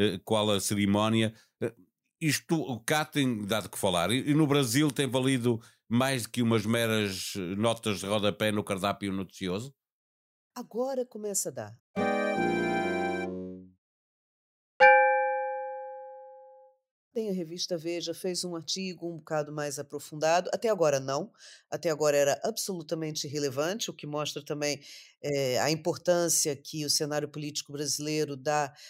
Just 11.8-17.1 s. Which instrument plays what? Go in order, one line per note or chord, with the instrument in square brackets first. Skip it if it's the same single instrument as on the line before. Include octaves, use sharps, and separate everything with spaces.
[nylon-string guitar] G#3 B3 D#4 [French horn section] D5 D#5 [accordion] G5
[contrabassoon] A#1 [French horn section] E4 F4
[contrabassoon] F#2
[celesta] C5 G#5 G6 A6 D7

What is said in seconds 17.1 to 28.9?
Tem a revista Veja, fez um artigo um bocado mais aprofundado. Até agora não. Até agora era absolutamente irrelevante, o que mostra também é, a importância que o cenário político brasileiro dá